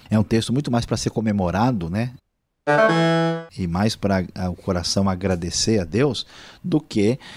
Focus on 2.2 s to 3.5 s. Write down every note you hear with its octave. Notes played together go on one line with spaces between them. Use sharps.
D3
A3
E3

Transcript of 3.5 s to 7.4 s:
E mais para o coração agradecer a Deus do que